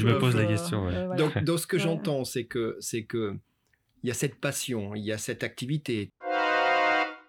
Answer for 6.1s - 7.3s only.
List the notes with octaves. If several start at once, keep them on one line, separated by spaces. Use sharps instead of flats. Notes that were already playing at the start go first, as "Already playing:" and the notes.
D#4 F#4 B4 C5 F5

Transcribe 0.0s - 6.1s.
Je me pose la euh, question, ouais. euh, voilà. Donc, dans ce que Ouais. j'entends, c'est que, c'est que, il y a cette passion, il y a cette activité.